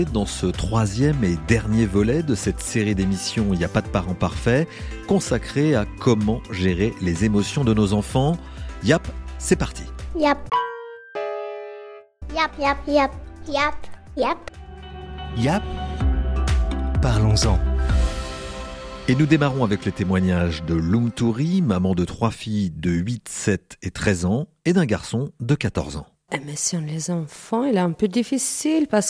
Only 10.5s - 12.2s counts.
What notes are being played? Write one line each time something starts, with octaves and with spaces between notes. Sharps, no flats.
A#4 B5 C#6 G6
G#4 D5 E5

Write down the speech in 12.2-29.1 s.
yap, yap, yap, yap, yap. YAP, parlons-en. Et nous démarrons avec le témoignage de Lumturi, maman de trois filles de 8, 7 et 13 ans, et d'un garçon de 14 ans. Eh, Mais sur les enfants, il est un peu difficile parce